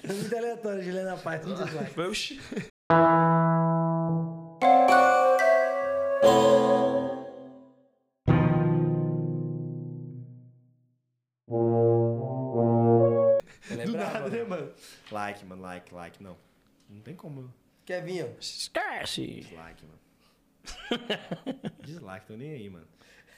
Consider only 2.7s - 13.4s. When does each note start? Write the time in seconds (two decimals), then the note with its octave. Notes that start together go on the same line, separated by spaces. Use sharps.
2.90 E3
4.62 C4 C#5 D5 F5 F#5
4.88 F#4 C#6 D6 F#6 D7
5.19 C5
5.39 C#5 E5 G6 B6
6.23 A2 C3 B3 C6
8.28 B2 D#3 F3
11.49 A#2
12.16 C3
12.52 A#2
12.99 C#5